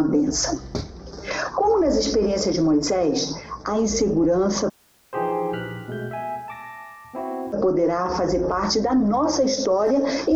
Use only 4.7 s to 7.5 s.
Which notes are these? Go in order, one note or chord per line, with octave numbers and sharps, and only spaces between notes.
E3 F3 D#4 G4 G#4 C5
A#1 F6 F#6 B6
B2 G#3 A3 G6
E5 G#5
A5 D6 A#6
B3 C4 E4 F#4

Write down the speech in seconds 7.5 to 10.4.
poderá fazer parte da nossa história em